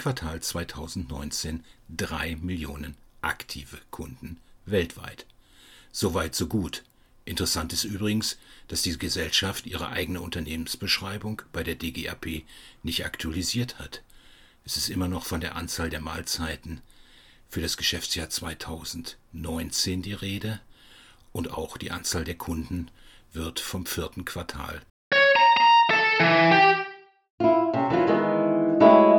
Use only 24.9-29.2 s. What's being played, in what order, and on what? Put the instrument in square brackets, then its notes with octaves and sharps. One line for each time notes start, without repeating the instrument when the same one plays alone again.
[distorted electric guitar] C#5
A#5
A#5
A4
E3
G4
[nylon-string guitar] E4 F4
C3 C#4
E3 F#3 F4
D#3 E3 G#3 B3
F#3 G#3 A3 E4 G4 C#5